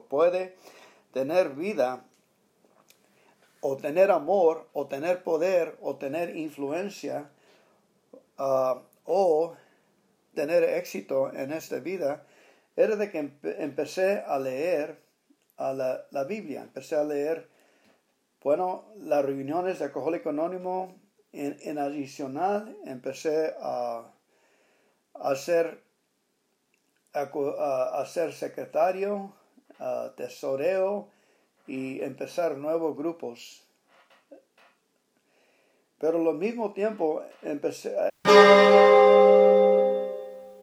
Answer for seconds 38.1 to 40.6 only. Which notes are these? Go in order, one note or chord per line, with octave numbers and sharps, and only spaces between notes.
G3 C4 G#4